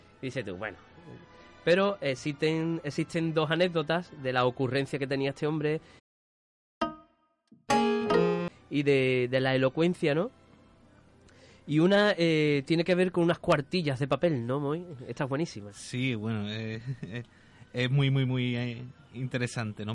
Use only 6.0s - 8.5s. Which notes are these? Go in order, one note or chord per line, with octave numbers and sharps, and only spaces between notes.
D#4
A#3 C#4 G#4
F3 D#4 A#4